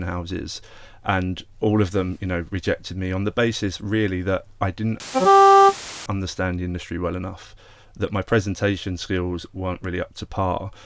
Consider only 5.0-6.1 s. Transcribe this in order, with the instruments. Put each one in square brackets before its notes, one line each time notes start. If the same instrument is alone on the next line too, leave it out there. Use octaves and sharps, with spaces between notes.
[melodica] C4
F#3
G4